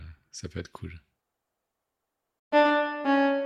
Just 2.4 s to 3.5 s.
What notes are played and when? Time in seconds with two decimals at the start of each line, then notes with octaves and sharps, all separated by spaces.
2.53 D4
3.06 C#4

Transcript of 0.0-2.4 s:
ça peut être cool.